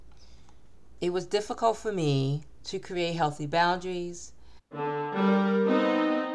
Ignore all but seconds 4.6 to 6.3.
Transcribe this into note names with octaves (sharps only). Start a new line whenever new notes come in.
D3
G3 A#4
B3 C4 D#4